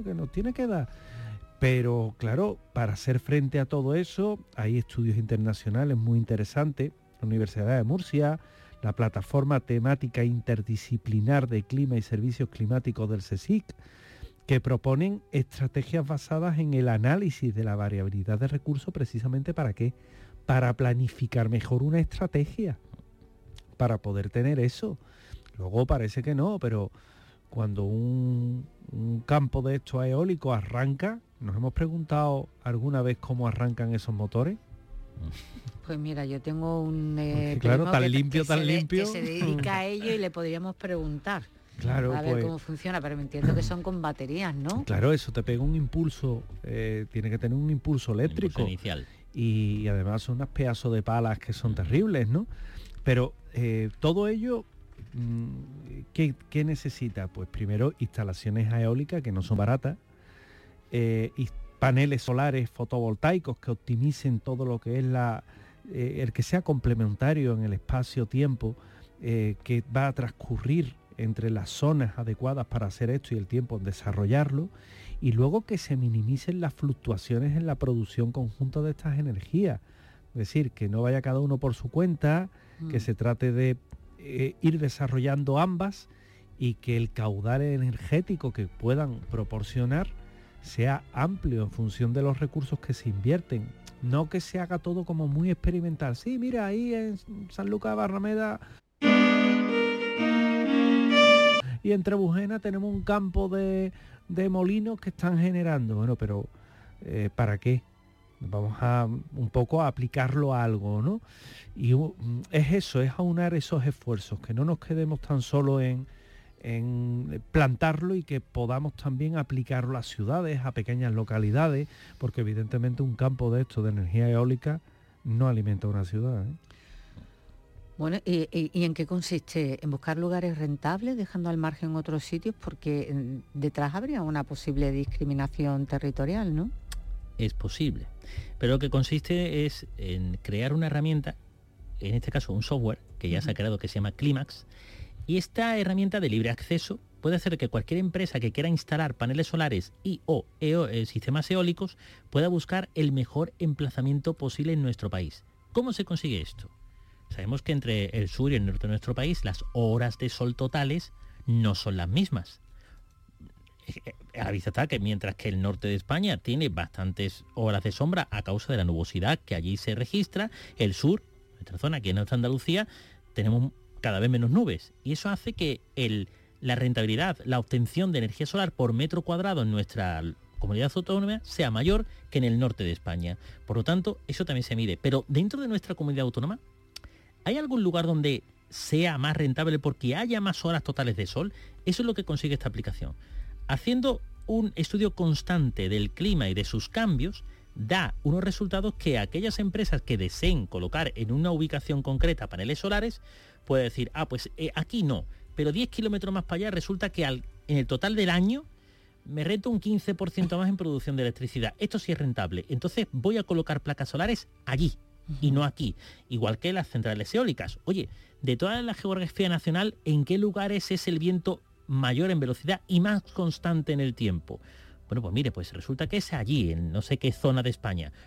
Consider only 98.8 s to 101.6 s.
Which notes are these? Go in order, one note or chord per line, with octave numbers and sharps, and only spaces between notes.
G#3 B3 D4
A#4
A#3 D#4
A#3 C#4
D5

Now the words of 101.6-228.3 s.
y en Trebujena tenemos un campo de, molinos que están generando. Bueno, pero eh, ¿para qué? Vamos a un poco a aplicarlo a algo, ¿no? Y es eso, es aunar esos esfuerzos, que no nos quedemos tan solo en, en plantarlo y que podamos también aplicarlo a ciudades, a pequeñas localidades, porque evidentemente un campo de esto de energía eólica no alimenta una ciudad. ¿eh? Bueno, ¿y, en qué consiste? ¿En buscar lugares rentables, dejando al margen otros sitios? Porque mm, detrás habría una posible discriminación territorial, ¿no? Es posible. Pero lo que consiste es en crear una herramienta, en este caso un software que ya se ha creado que se llama Climax, y esta herramienta de libre acceso puede hacer que cualquier empresa que quiera instalar paneles solares y o eh, sistemas eólicos pueda buscar el mejor emplazamiento posible en nuestro país. ¿Cómo se consigue esto? Sabemos que entre el sur y el norte de nuestro país las horas de sol totales no son las mismas. A la vista está que mientras que el norte de España tiene bastantes horas de sombra a causa de la nubosidad que allí se registra, el sur, nuestra zona aquí en nuestra Andalucía, tenemos cada vez menos nubes. Y eso hace que la rentabilidad, la obtención de energía solar por metro cuadrado en nuestra comunidad autónoma sea mayor que en el norte de España. Por lo tanto, eso también se mide. Pero dentro de nuestra comunidad autónoma, ¿hay algún lugar donde sea más rentable porque haya más horas totales de sol? Eso es lo que consigue esta aplicación. Haciendo un estudio constante del clima y de sus cambios, da unos resultados que aquellas empresas que deseen colocar en una ubicación concreta paneles solares, puede decir, ah, pues eh, aquí no, pero 10 kilómetros más para allá resulta que al, en el total del año me reto un 15% más en producción de electricidad. Esto sí es rentable. Entonces voy a colocar placas solares allí y no aquí. Igual que las centrales eólicas. Oye, de toda la geografía nacional, ¿en qué lugares es el viento mayor en velocidad y más constante en el tiempo? Bueno, pues mire, pues resulta que es allí, en no sé qué zona de España.